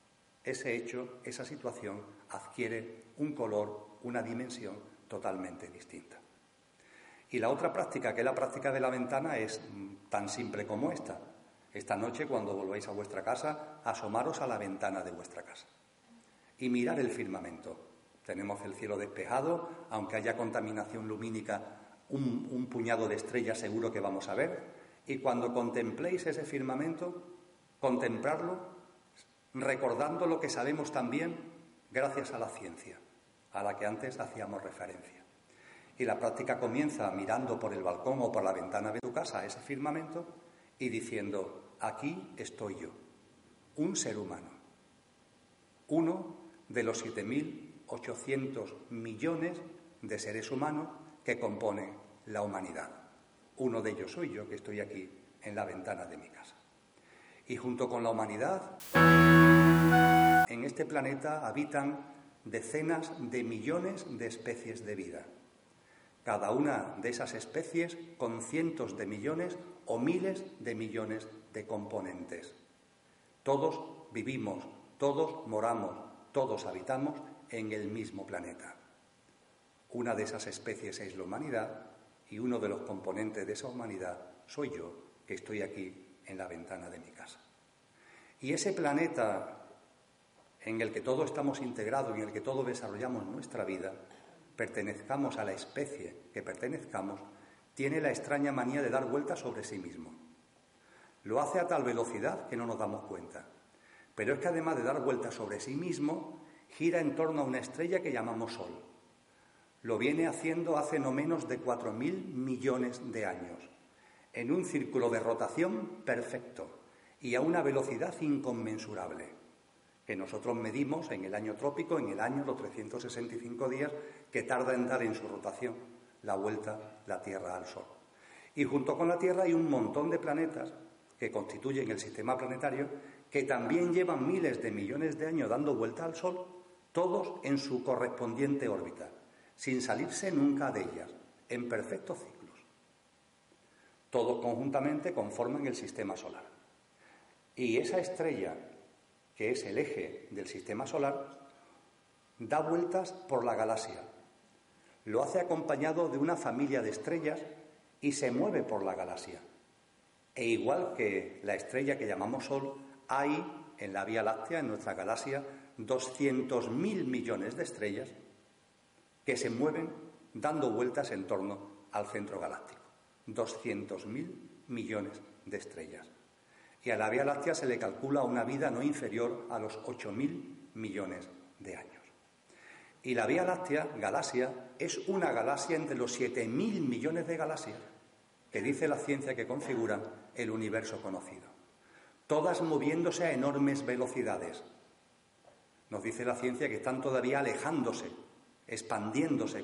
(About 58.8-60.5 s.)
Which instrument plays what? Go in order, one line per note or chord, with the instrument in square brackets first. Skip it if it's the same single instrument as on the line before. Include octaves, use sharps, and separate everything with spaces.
[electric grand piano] E2 E3 E6 [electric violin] E4 [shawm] C#5
[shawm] F#5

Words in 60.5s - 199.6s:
en este planeta habitan decenas de millones de especies de vida. Cada una de esas especies con cientos de millones o miles de millones de componentes. Todos vivimos, todos moramos, todos habitamos en el mismo planeta. Una de esas especies es la humanidad y uno de los componentes de esa humanidad soy yo, que estoy aquí en la ventana de mi casa. Y ese planeta en el que todos estamos integrados y en el que todos desarrollamos nuestra vida, pertenezcamos a la especie que pertenezcamos, tiene la extraña manía de dar vueltas sobre sí mismo. Lo hace a tal velocidad que no nos damos cuenta. Pero es que además de dar vueltas sobre sí mismo, gira en torno a una estrella que llamamos Sol. Lo viene haciendo hace no menos de cuatro mil millones de años, en un círculo de rotación perfecto, y a una velocidad inconmensurable, que nosotros medimos en el año trópico, en el año, los 365 días que tarda en dar en su rotación la vuelta la Tierra al Sol. Y junto con la Tierra hay un montón de planetas que constituyen el sistema planetario que también llevan miles de millones de años dando vuelta al Sol, todos en su correspondiente órbita, sin salirse nunca de ellas, en perfectos ciclos. Todos conjuntamente conforman el sistema solar. Y esa estrella, que es el eje del sistema solar, da vueltas por la galaxia. Lo hace acompañado de una familia de estrellas y se mueve por la galaxia. E igual que la estrella que llamamos Sol, hay en la Vía Láctea, en nuestra galaxia, 200.000 millones de estrellas que se mueven dando vueltas en torno al centro galáctico. 200.000 millones de estrellas y a la Vía Láctea se le calcula una vida no inferior a los 8.000 millones de años. Y la Vía Láctea, galaxia, es una galaxia entre los 7.000 millones de galaxias que dice la ciencia que configuran el universo conocido. Todas moviéndose a enormes velocidades. Nos dice la ciencia que están todavía alejándose, expandiéndose